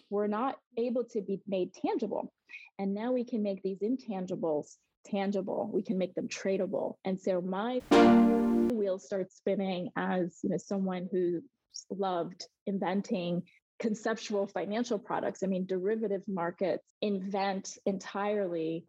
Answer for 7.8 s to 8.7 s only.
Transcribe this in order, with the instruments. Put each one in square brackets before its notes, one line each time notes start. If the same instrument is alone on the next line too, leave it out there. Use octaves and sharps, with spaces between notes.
[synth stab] G3 A#3 D4 F4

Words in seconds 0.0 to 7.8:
were not able to be made tangible. And now we can make these intangibles tangible. We can make them tradable. And so my